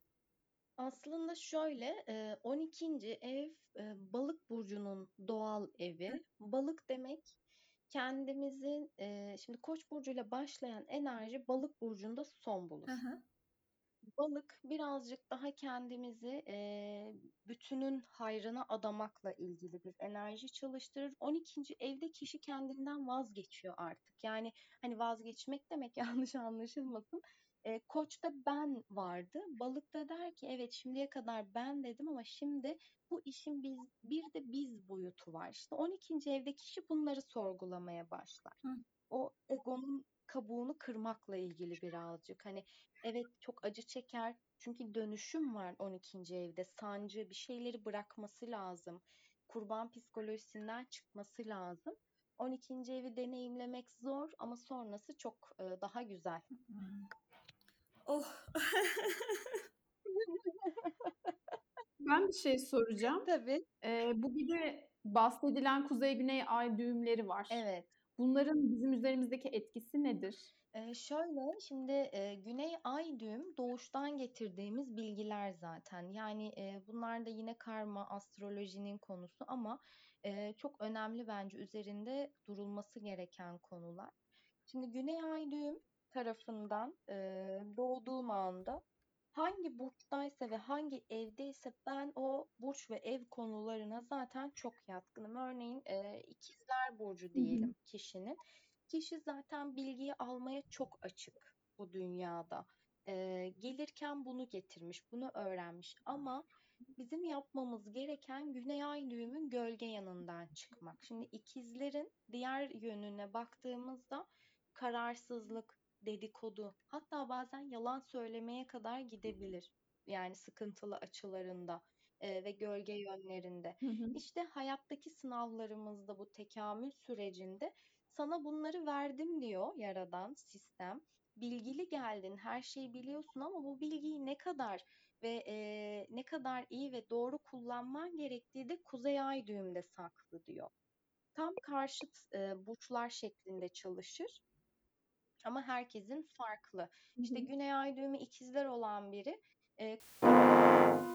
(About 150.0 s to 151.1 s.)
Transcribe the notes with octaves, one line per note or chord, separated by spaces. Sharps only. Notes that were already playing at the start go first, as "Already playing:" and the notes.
F2 G#2 D#3 B3 F4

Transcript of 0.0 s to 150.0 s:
Aslında şöyle, 12. ev balık burcunun doğal evi. Balık demek kendimizin şimdi Koç burcuyla başlayan enerji balık burcunda son bulur. Hı hı. Balık birazcık daha kendimizi bütünün hayrına adamakla ilgili bir enerji çalıştırır. 12. evde kişi kendinden vazgeçiyor artık. Yani hani vazgeçmek demek yanlış anlaşılmasın. E, koçta ben vardı. Balıkta der ki evet şimdiye kadar ben dedim ama şimdi bu işin biz bir de biz boyutu var. İşte 12. evde kişi bunları sorgulamaya başlar. Hı. O egonun kabuğunu kırmakla ilgili birazcık. Hani evet çok acı çeker. Çünkü dönüşüm var 12. evde. Sancı bir şeyleri bırakması lazım. Kurban psikolojisinden çıkması lazım. 12. evi deneyimlemek zor ama sonrası çok daha güzel. Oh. Ben bir şey soracağım. Tabii. Ee, bu bir de bahsedilen kuzey-güney ay düğümleri var. Evet. Bunların bizim üzerimizdeki etkisi nedir? Ee, şöyle şimdi e, Güney Ay düğüm doğuştan getirdiğimiz bilgiler zaten. Yani e, bunlar da yine karma astrolojinin konusu ama e, çok önemli bence üzerinde durulması gereken konular. Şimdi Güney Ay düğüm tarafından e, doğduğum anda hangi burçtaysa ve hangi evdeyse ben o burç ve ev konularına zaten çok yatkınım. Örneğin e, ikizler burcu diyelim kişinin. Kişi zaten bilgiyi almaya çok açık bu dünyada. E, gelirken bunu getirmiş, bunu öğrenmiş ama bizim yapmamız gereken güney ay düğümün gölge yanından çıkmak. Şimdi ikizlerin diğer yönüne baktığımızda kararsızlık, dedikodu, hatta bazen yalan söylemeye kadar gidebilir. Yani sıkıntılı açılarında e, ve gölge yönlerinde. Hı hı. İşte hayattaki sınavlarımızda bu tekamül sürecinde sana bunları verdim diyor yaradan sistem. Bilgili geldin, her şeyi biliyorsun ama bu bilgiyi ne kadar ve e, ne kadar iyi ve doğru kullanman gerektiği de kuzey ay düğümde saklı diyor. Tam karşıt e, burçlar şeklinde çalışır. Ama herkesin farklı. İşte güney ay düğümü ikizler olan biri, e,